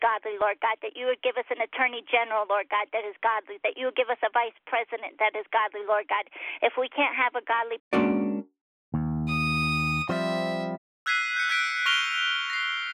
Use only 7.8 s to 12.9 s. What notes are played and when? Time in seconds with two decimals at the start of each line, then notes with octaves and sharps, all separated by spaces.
7.93 G#3 A#3 C#4 D4 F#4 D5
8.94 D#2
9.28 D#6
10.09 F3 G3 C4 E5
11.06 E6 F#6 G#6 B6 C7 D#7
11.37 G6 C#7
11.49 F#6 G#6 B6 D7
11.86 C#6 F6 A#6 D7 F7 G7
12.50 A#6 C7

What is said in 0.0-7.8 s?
godly, Lord God, that you would give us an Attorney General, Lord God, that is godly, that you would give us a Vice President that is godly, Lord God. If we can't have a godly